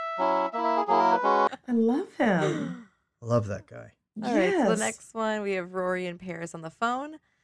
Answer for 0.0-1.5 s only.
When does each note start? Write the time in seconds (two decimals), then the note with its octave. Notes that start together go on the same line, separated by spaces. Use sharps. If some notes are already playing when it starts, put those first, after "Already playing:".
Already playing: E5
0.18 F#3 C#4 E4
0.53 A#3 E4 E5
0.64 E5
0.77 G#4
0.88 F#3 A#3 E4 G#4
0.99 A#4
1.12 B4
1.23 G#3 C#4 F#4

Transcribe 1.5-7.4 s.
I love him. I love that guy. All right, so the next one we have Rory and Paris on the phone.